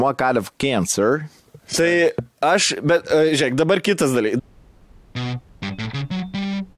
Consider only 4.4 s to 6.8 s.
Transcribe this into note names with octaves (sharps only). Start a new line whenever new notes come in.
B2
G2
A2
C#3
F#3
G3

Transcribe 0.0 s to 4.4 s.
What kind of can, sir? Tai aš, bet, e, žiūrėk, dabar kitas dalykas.